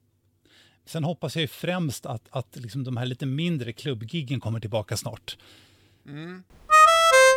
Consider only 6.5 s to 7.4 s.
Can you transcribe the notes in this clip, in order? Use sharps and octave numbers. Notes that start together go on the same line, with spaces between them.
D#5
E5
C5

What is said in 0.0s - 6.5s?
Sen hoppas jag ju främst att, att liksom de här lite mindre klubbgiggen kommer tillbaka snart. Mm.